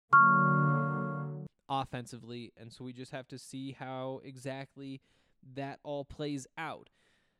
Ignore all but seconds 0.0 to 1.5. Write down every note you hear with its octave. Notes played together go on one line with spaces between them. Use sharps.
D3 F#3 A#3 C#6 F6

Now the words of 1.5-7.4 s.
offensively. And so we just have to see how exactly that all plays out.